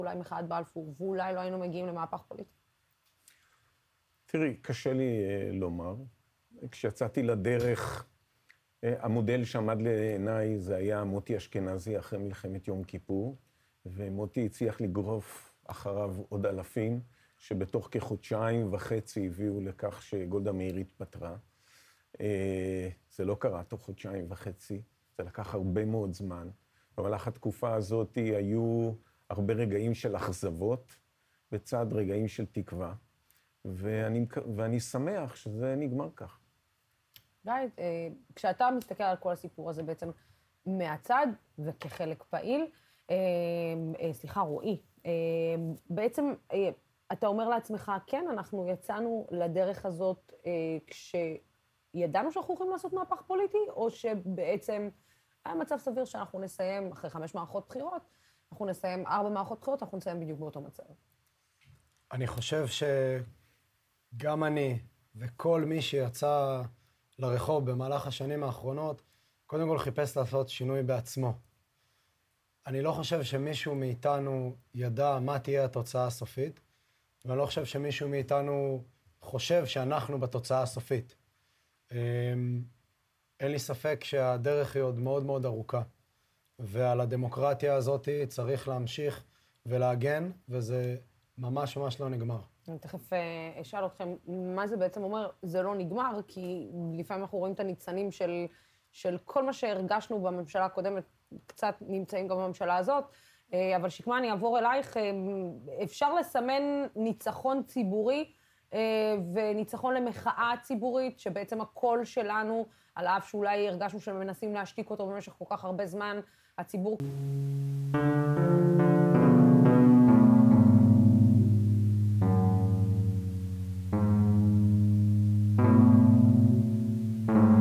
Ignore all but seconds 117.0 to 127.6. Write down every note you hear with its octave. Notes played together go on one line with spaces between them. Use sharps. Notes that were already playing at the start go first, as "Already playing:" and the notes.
Already playing: C#3
D3
F3
D3
B2
C#3
B2
A2
G#2
F#2
G#2
B2
A2
A2
G#2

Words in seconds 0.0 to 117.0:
אולי מחאת בלפור, ואולי לא היינו מגיעים למהפך פוליטי? תראי, קשה לי uh, לומר. כשיצאתי לדרך, uh, המודל שעמד לעיניי זה היה מוטי אשכנזי אחרי מלחמת יום כיפור. ומוטי הצליח לגרוף אחריו עוד אלפים, שבתוך כחודשיים וחצי הביאו לכך שגולדה מאיר התפטרה. אה, זה לא קרה תוך חודשיים וחצי, זה לקח הרבה מאוד זמן. במהלך התקופה הזאת היו הרבה רגעים של אכזבות, בצד רגעים של תקווה, ואני, ואני שמח שזה נגמר כך. גיא, אה, כשאתה מסתכל על כל הסיפור הזה בעצם מהצד וכחלק פעיל, אמ, אה, סליחה, רועי, בעצם אה, אתה אומר לעצמך, כן, אנחנו יצאנו לדרך הזאת אה, כשידענו שאנחנו יכולים לעשות מהפך פוליטי, או שבעצם היה מצב סביר שאנחנו נסיים, אחרי חמש מערכות בחירות, אנחנו נסיים ארבע מערכות בחירות, אנחנו נסיים בדיוק באותו מצב. אני חושב שגם אני וכל מי שיצא לרחוב במהלך השנים האחרונות, קודם כל חיפש לעשות שינוי בעצמו. אני לא חושב שמישהו מאיתנו ידע מה תהיה התוצאה הסופית, ואני לא חושב שמישהו מאיתנו חושב שאנחנו בתוצאה הסופית. אמ, אין לי ספק שהדרך היא עוד מאוד מאוד ארוכה, ועל הדמוקרטיה הזאת צריך להמשיך ולהגן, וזה ממש ממש לא נגמר. אני תכף אה, אשאל אתכם, מה זה בעצם אומר, זה לא נגמר, כי לפעמים אנחנו רואים את הניצנים של, של כל מה שהרגשנו בממשלה הקודמת, קצת נמצאים גם בממשלה הזאת. אה, אבל שקמה, אני אעבור אלייך. אה, אפשר לסמן ניצחון ציבורי וניצחון למחאה ציבורית, שבעצם הקול שלנו, על אף שאולי הרגשנו שמנסים להשתיק אותו במשך כל כך הרבה זמן, הציבור